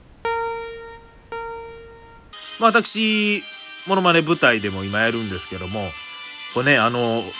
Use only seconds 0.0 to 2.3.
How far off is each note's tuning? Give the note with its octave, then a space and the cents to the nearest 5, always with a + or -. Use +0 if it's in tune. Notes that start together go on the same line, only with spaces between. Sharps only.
A#4 -25
A#4 -25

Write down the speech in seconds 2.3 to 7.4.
まあ私、モノマネ舞台でも今やるんですけども、これね、あの、